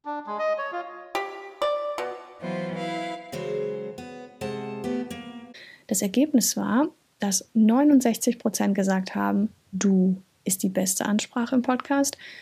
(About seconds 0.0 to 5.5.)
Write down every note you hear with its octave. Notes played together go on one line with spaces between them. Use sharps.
D4
G#3
D#5
C#5
F4
G4
D5
B2
E3 F#3 B3 F4 B4 C5
E4 B4 F5
C#3 E3 F#3 G#3 C5
B3
C3 G#3 F#5 A5
A3 B3 G4
A#3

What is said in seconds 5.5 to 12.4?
Das Ergebnis war, dass 69 Prozent gesagt haben, du ist die beste Ansprache im Podcast